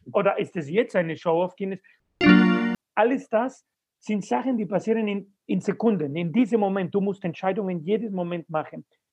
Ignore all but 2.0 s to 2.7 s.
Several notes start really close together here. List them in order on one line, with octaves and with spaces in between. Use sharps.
F4 D4 F#3 A#3